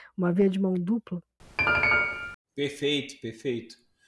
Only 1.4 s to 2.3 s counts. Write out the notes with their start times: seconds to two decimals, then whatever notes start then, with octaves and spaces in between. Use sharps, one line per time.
1.59 D7
1.67 F6
1.75 D7
1.83 C#7
1.91 F6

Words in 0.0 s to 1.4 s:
uma via de mão dupla.